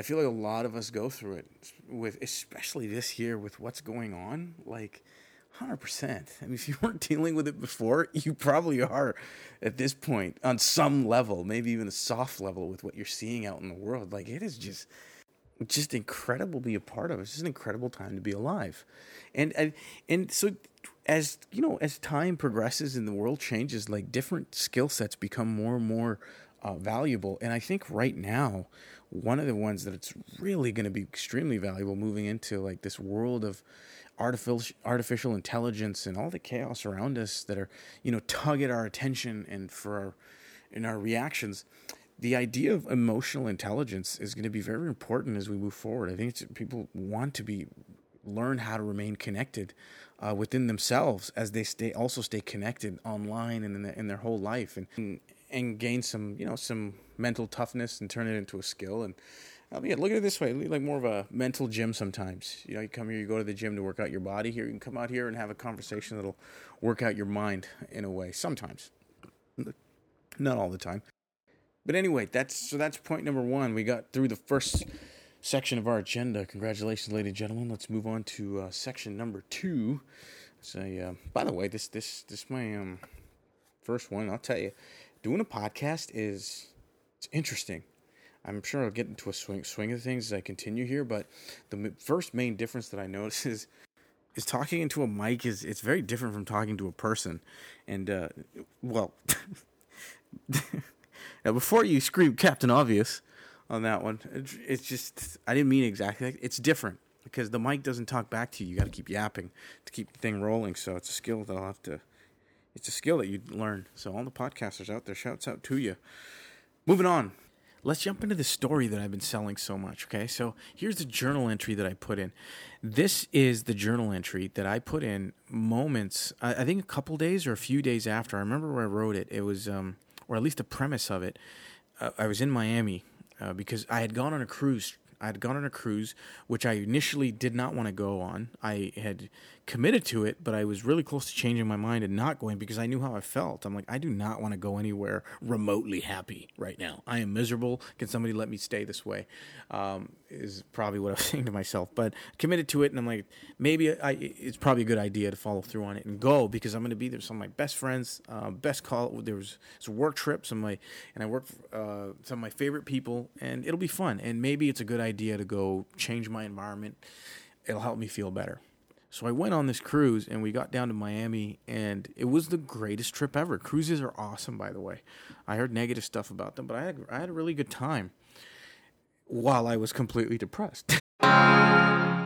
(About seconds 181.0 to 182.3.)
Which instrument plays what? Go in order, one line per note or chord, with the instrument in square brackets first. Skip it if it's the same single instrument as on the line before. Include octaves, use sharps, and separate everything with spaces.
[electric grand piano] C#3 [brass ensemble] F3 [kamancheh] G#3 F6 [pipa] C4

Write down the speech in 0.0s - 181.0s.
I feel like a lot of us go through it with especially this year with what's going on. Like Hundred percent. I mean, if you weren't dealing with it before, you probably are at this point on some level, maybe even a soft level with what you're seeing out in the world. Like it is just, just incredible to be a part of. It's just an incredible time to be alive, and and and so as you know, as time progresses and the world changes, like different skill sets become more and more uh, valuable. And I think right now, one of the ones that it's really going to be extremely valuable moving into like this world of artificial artificial intelligence and all the chaos around us that are you know tug at our attention and for our in our reactions the idea of emotional intelligence is going to be very important as we move forward i think people want to be learn how to remain connected uh, within themselves as they stay also stay connected online and in, the, in their whole life and and gain some you know some mental toughness and turn it into a skill and I mean, look at it this way, like more of a mental gym sometimes. You know, you come here, you go to the gym to work out your body. Here, you can come out here and have a conversation that'll work out your mind in a way. Sometimes, not all the time. But anyway, that's so that's point number one. We got through the first section of our agenda. Congratulations, ladies and gentlemen. Let's move on to uh, section number two. So, uh, by the way, this this this my um first one. I'll tell you, doing a podcast is it's interesting. I'm sure I'll get into a swing swing of things as I continue here, but the first main difference that I notice is is talking into a mic is it's very different from talking to a person, and uh, well, now before you scream Captain Obvious on that one, it's just I didn't mean exactly. It's different because the mic doesn't talk back to you. You got to keep yapping to keep the thing rolling. So it's a skill that I'll have to. It's a skill that you learn. So all the podcasters out there, shouts out to you. Moving on let's jump into the story that I've been selling so much. Okay, so here's the journal entry that I put in. This is the journal entry that I put in moments, I, think a couple days or a few days after. I remember where I wrote it. It was, um, or at least the premise of it. Uh, I was in Miami uh, because I had gone on a cruise I had gone on a cruise, which I initially did not want to go on. I had committed to it, but I was really close to changing my mind and not going because I knew how I felt. I'm like, I do not want to go anywhere remotely happy right now. I am miserable. Can somebody let me stay this way? Um, is probably what I was saying to myself. But committed to it, and I'm like, maybe I, it's probably a good idea to follow through on it and go because I'm going to be there. Some of my best friends, uh, best call. There was, a work trip, some of my, and I work uh, some of my favorite people, and it'll be fun. And maybe it's a good idea to go change my environment. It'll help me feel better. So I went on this cruise and we got down to Miami and it was the greatest trip ever. Cruises are awesome, by the way. I heard negative stuff about them, but I had I had a really good time while I was completely depressed.